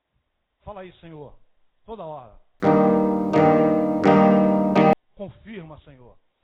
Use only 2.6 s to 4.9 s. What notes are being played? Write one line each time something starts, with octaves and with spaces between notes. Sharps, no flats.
G2 D#3 G3 A#3 D#4
G2 D#3 G3 A#3 D#4
G2 D#3 G3 A#3 D#4
D#3 G3 A#3 D#4